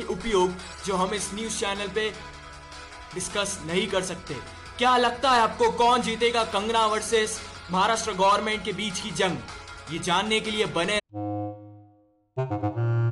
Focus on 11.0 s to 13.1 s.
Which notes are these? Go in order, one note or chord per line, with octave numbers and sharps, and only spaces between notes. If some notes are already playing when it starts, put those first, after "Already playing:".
G#2
C3
G#2
G#2
A#2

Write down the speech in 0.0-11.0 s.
के उपयोग जो हम इस न्यूज़ चैनल पे डिस्कस नहीं कर सकते। क्या लगता है आपको कौन जीतेगा कंगना वर्सेस महाराष्ट्र गवर्नमेंट के बीच की जंग? ये जानने के लिए बने